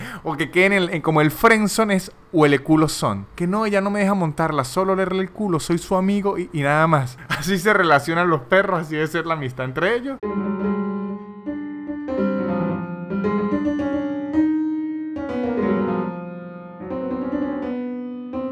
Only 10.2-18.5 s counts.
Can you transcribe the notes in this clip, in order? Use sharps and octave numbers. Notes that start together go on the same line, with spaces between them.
G#3
G3
F#3
G3
G3
G#3
D4
D4
C4
G3
F#3
F3
E3
F3
G3
G#3
G#3
D4
D4
C#4
D4
D#4
C#4
B3
A#3
F#3 G#3
G3
F#3
F3
F#3
C4
B3
C4
C#4
D4
C#4
C4
B3
C4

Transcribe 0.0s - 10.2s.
o que queden en, como el friendzone es huele culo son. Que no, ella no me deja montarla, solo olerle el culo, soy su amigo y, y nada más. Así se relacionan los perros, así debe ser la amistad entre ellos.